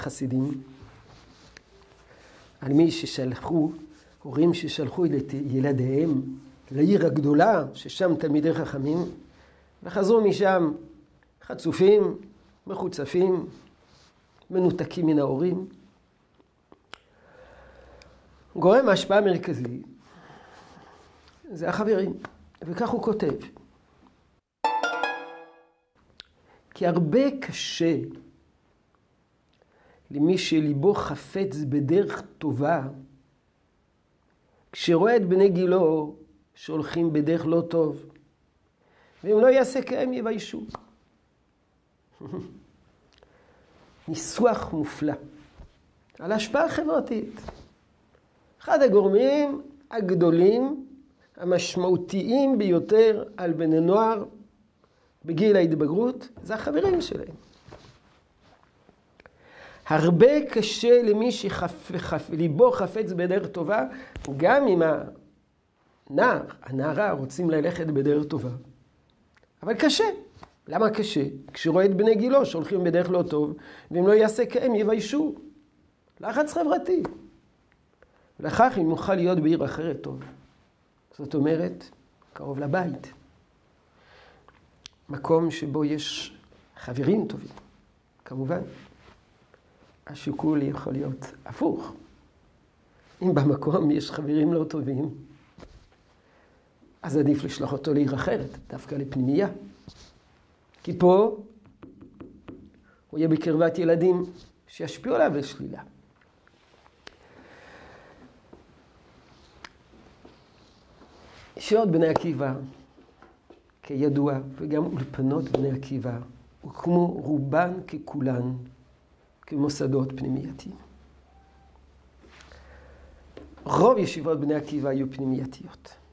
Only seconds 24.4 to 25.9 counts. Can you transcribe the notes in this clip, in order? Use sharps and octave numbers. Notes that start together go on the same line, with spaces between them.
E3 A5
F5
E3
G#5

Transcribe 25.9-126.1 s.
כי הרבה קשה למי שליבו חפץ בדרך טובה, כשרואה את בני גילו שהולכים בדרך לא טוב, ואם לא יעשה כהם יביישו. ניסוח מופלא על השפעה חברתית. אחד הגורמים הגדולים, המשמעותיים ביותר על בני נוער בגיל ההתבגרות, זה החברים שלהם. הרבה קשה למי שליבו חפץ בדרך טובה, גם אם הנער, הנערה רוצים ללכת בדרך טובה. אבל קשה. למה קשה? כשרואה את בני גילו שהולכים בדרך לא טוב, ואם לא יעשה כהם יביישו. לחץ חברתי. לכך אם נוכל להיות בעיר אחרת טוב. זאת אומרת, קרוב לבית. מקום שבו יש חברים טובים, כמובן. השיקול יכול להיות הפוך. אם במקום יש חברים לא טובים, אז עדיף לשלוח אותו לעיר אחרת, דווקא לפנימייה. כי פה הוא יהיה בקרבת ילדים שישפיעו עליו לשלילה. ישיבות בני עקיבא, כידוע, וגם אולפנות בני עקיבא, הוקמו רובן ככולן כמוסדות פנימייתיים. רוב ישיבות בני עקיבא היו פנימייתיות